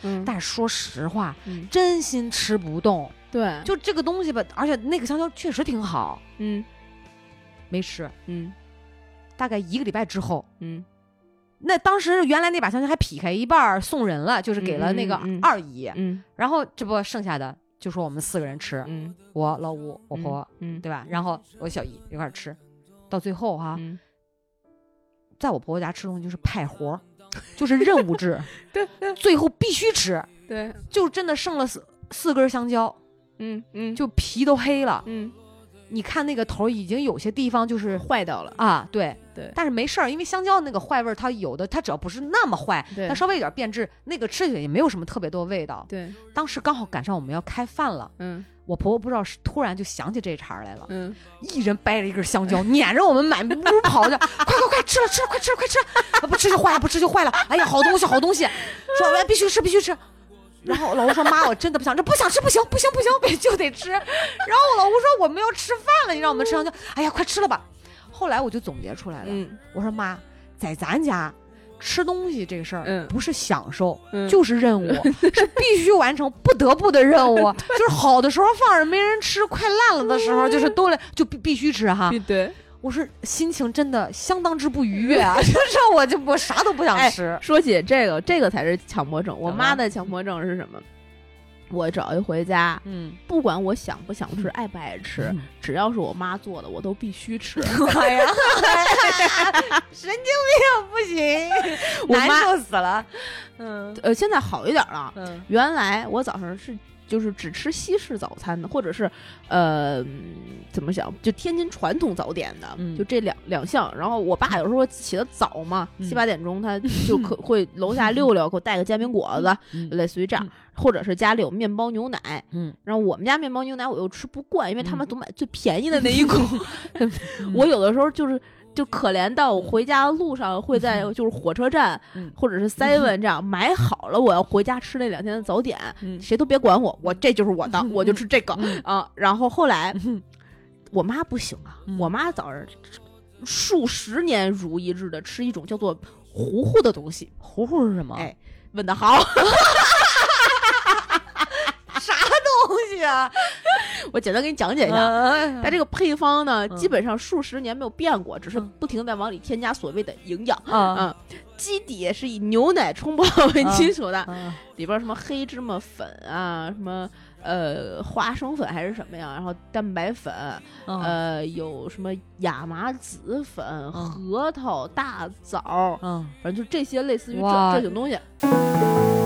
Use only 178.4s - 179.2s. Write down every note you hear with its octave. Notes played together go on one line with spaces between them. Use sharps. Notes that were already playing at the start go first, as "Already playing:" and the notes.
C#4
E3 B3
E3
A3
A2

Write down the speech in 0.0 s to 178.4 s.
嗯，但是说实话，嗯。真心吃不动。对，就这个东西吧，而且那个香蕉确实挺好，嗯。没吃。嗯。大概一个礼拜之后，嗯那当时原来那把香蕉还劈开一半送人了，就是给了那个二姨。嗯。然后这不剩下的就说我们四个人吃，嗯，我老吴、我婆对吧？然后我小姨一块儿吃，到最后哈、嗯。在我婆婆家吃东西就是派活儿，就是任务制，对。最后必须吃，对，就真的剩了四四根香蕉，嗯嗯。就皮都黑了。嗯你看那个头已经有些地方就是坏掉了，啊，对对但是没事儿，因为香蕉那个坏味儿，它有的它只要不是那么坏，对它稍微有点变质，那个吃起来也没有什么特别多味道。对，当时刚好赶上我们要开饭了，嗯我婆婆不知道是突然就想起这茬儿来了，嗯一人掰着一根香蕉，撵着我们满屋跑着，快快快吃了吃了快吃了快吃了， 不吃就坏了不吃就坏了，哎呀好东西好东西，说来必须吃必须吃。然后我老吴说：“妈，我真的不想吃，不想吃不行，不行不行，必就得吃。”然后我老吴说：“我们要吃饭了，你让我们吃香蕉。”哎呀，快吃了吧。后来我就总结出来了，嗯我说：“妈，在咱家吃东西这个事儿，嗯不是享受，嗯就是任务，是必须完成、不得不的任务。就是好的时候放着没人吃，快烂了的时候，就是都来就必必须吃哈。对。我是心情真的相当之不愉悦啊， 就是我就我啥都不想哎吃。说起这个，这个才是强迫症。我妈的强迫症是什么？我只要一回家，嗯，不管我想不想吃、爱不爱吃，嗯只要是我妈做的，我都必须吃。哎呀，神经病不行，难我妈受死了。嗯呃，现在好一点了。嗯原来我早上是就是只吃西式早餐的，或者是呃嗯怎么讲，就天津传统早点的，嗯就这两两项。然后我爸有时候起得早嘛，嗯七八点钟他就可 会楼下溜溜，给我带个煎饼果子，嗯类似于这样，或者是家里有面包牛奶。嗯，然后我们家面包牛奶我又吃不惯，因为他们总买最便宜的那一股。我有的时候就是 就可怜到我回家的路上会在就是火车站、嗯或者是 seven 这样买好了，我要回家吃那两天的早点，嗯谁都别管我，我这就是我的，我就吃这个、嗯啊。然后后来嗯我妈不行啊，嗯我妈早上数十年如一日的吃一种叫做糊糊的东西。糊糊是什么？哎，问的好，啥东西啊，我简单给你讲解一下。嗯它这个配方呢，嗯基本上数十年没有变过，只是嗯不停地在往里添加所谓的营养。啊嗯，基底是以牛奶冲泡为基础的，啊里边什么黑芝麻粉啊，什么呃花生粉还是什么呀，然后蛋白粉，嗯呃有什么亚麻籽粉、核桃、大枣，嗯，反正就这些类似于这这种东西，